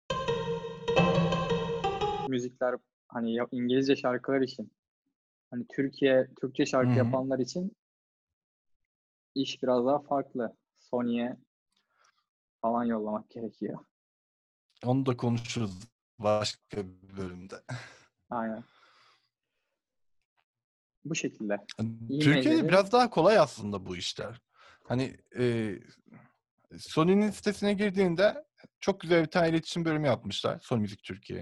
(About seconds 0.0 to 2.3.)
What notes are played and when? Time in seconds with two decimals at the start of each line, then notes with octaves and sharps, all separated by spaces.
0.10 C5
0.28 A#4
0.88 A#4
0.97 G#2 F3 C4 C5
1.15 C#5
1.32 C5
1.50 A#4
1.84 G4
2.01 G#4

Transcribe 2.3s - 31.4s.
müzikler hani ya- İngilizce şarkılar için hani Türkiye Türkçe şarkı Hı hı. yapanlar için iş biraz daha farklı. Sony'ye falan yollamak gerekiyor. Onu da konuşuruz başka bir bölümde. Aynen. Bu şekilde. Türkiye'de E-mailleri- biraz daha kolay aslında bu işler. Hani e, Sony'nin sitesine girdiğinde çok güzel bir tane iletişim bölümü yapmışlar. Sony Müzik Türkiye